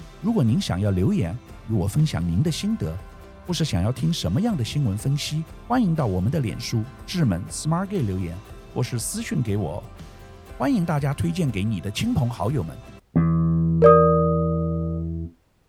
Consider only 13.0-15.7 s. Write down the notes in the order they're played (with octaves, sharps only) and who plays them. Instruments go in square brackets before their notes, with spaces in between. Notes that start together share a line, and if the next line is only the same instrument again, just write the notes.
[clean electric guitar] E2
[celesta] A#4 D5 D#6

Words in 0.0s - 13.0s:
如果您想要留言与我分享您的心得，或是想要听什么样的新闻分析，欢迎到我们的脸书智门 Smart Gay 留言，或是私讯给我。欢迎大家推荐给你的亲朋好友们，